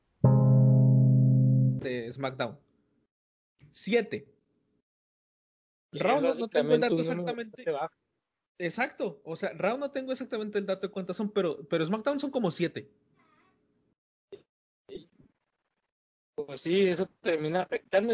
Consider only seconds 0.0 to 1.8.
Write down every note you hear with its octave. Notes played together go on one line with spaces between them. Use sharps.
C3 E3 G#3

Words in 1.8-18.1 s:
de SmackDown. Siete. Raw no, tengo el dato exactamente. Exacto, o sea, Raw no tengo exactamente el dato de cuántas son, pero, pero SmackDown son como siete. Pues sí, eso termina afectando